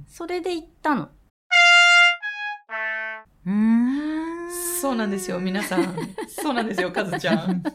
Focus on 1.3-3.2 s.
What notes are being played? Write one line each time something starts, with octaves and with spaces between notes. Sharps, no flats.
F5
G#5
A3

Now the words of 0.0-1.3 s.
それで行ったの。